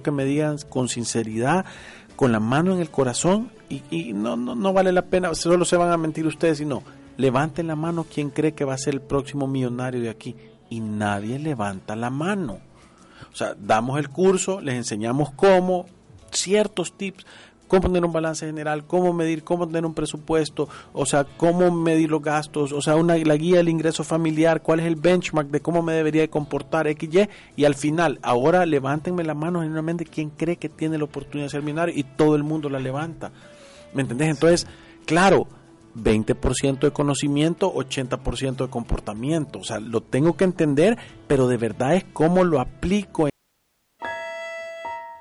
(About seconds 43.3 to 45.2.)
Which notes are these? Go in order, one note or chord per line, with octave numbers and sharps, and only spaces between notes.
E5 A#5 G#6
A#5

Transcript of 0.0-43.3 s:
que me digan con sinceridad, con la mano en el corazón, y, y no, no, no vale la pena, solo se van a mentir ustedes, sino levanten la mano quien cree que va a ser el próximo millonario de aquí y nadie levanta la mano. O sea, damos el curso, les enseñamos cómo, ciertos tips, cómo poner un balance general, cómo medir, cómo tener un presupuesto, o sea, cómo medir los gastos, o sea, una, la guía del ingreso familiar, cuál es el benchmark de cómo me debería comportar XY, y al final, ahora levántenme la mano generalmente quien cree que tiene la oportunidad de ser millonario y todo el mundo la levanta. ¿Me entendés? Entonces, claro, 20% de conocimiento, 80% de comportamiento. O sea, lo tengo que entender, pero de verdad es cómo lo aplico